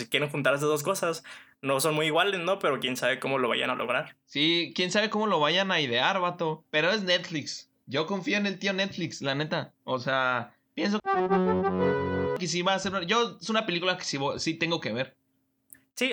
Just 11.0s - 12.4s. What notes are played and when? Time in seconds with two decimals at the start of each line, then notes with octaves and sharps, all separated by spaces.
11.06 G4
11.14 F#3 F#4
11.30 F#3 G4
11.46 F#2 A4
11.63 F#2 G4
11.79 C#3 B4
11.95 F#2
12.12 C#3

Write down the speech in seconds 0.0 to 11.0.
si quieren juntar esas dos cosas, no son muy iguales, ¿no? Pero quién sabe cómo lo vayan a lograr. Sí, quién sabe cómo lo vayan a idear, vato. Pero es Netflix. Yo confío en el tío Netflix, la neta. O sea, pienso